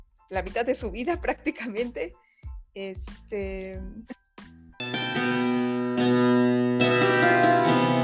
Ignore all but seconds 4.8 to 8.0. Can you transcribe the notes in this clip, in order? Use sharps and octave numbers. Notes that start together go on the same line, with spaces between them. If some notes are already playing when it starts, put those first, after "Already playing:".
Already playing: B2 B3 A5
G5
B2 B3
B2 B3
B2 B3 E5
G4
F4
E4
C3 E3 B3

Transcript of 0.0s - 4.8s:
la mitad de su vida prácticamente, este,